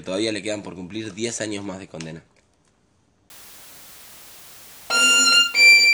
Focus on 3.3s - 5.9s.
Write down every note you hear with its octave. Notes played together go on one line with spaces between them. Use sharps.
F6
D7